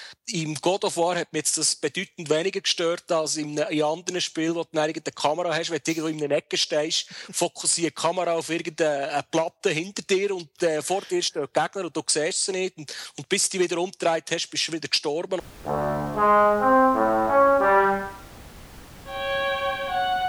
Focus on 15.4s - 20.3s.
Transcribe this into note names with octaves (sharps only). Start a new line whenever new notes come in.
D2
G#3
C4
A2
C#4
G3
C#5 G5
F#5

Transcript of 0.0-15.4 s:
Im God of War hat mir jetzt das bedeutend weniger gestört als in, in anderen Spielen, wo du irgendeine Kamera hast, wenn du irgendwo in einer Ecke stehst, fokussiert die Kamera auf irgendeine Platte hinter dir und äh, vor dir steht der Gegner und du siehst sie nicht und, und bis du dich wieder umgedreht hast, bist du wieder gestorben